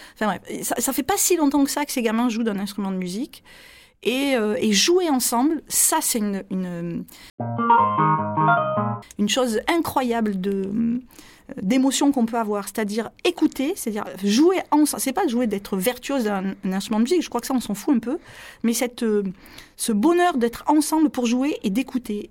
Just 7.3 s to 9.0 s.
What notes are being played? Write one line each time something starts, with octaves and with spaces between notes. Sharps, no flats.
A#2
A#3
A#4
G#2 C5
D#3 G#3
G#2
D#3 G#3
F5
C2 D#5
A#2 G#3